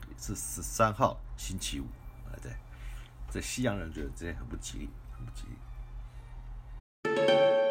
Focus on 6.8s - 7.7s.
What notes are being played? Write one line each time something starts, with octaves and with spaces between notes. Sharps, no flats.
A4
C#5
G5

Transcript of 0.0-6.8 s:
是十三号星期五啊。对，这西洋人觉得这很不吉利，很不吉利。